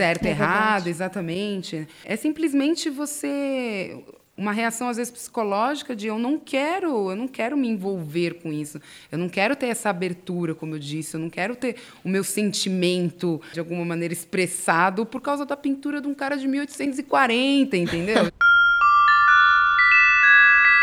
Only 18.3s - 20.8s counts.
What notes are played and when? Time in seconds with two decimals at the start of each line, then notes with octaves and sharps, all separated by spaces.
18.41 F6
18.81 D6
19.08 A6
19.28 F#6
19.79 B6
19.92 E7
20.23 G#6
20.65 B6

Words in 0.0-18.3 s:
Certo e é errado, exatamente. É simplesmente você uma reação às vezes psicológica de eu não quero, eu não quero me envolver com isso. Eu não quero ter essa abertura, como eu disse, eu não quero ter o meu sentimento de alguma maneira expressado por causa da pintura de um cara de 1840, entendeu?